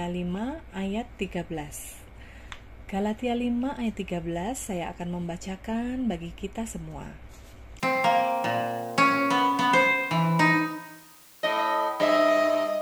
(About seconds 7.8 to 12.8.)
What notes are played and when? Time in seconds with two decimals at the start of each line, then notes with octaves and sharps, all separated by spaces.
7.83 C4
8.04 A#3
8.44 A#2
8.98 C#4
9.30 B3
9.59 B3
9.73 C5
10.11 E3
10.39 D#4
11.43 A2 D#5
12.00 G2 D#5 E5